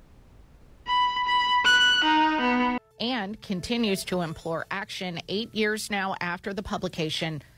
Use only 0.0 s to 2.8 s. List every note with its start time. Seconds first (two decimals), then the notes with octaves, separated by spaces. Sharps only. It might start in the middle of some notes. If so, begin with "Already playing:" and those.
0.87 B5
1.27 B5
1.65 F#6
2.04 D#4
2.41 B3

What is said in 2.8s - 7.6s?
and continues to implore action eight years now after the publication